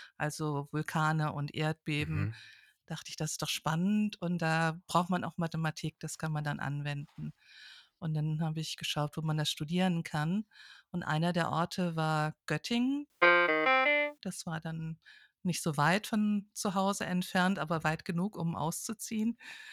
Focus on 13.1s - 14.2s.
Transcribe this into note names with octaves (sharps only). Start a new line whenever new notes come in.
F3
D#3
C4
D4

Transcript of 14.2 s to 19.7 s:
Das war dann nicht so weit von zu Hause entfernt, aber weit genug, um auszuziehen.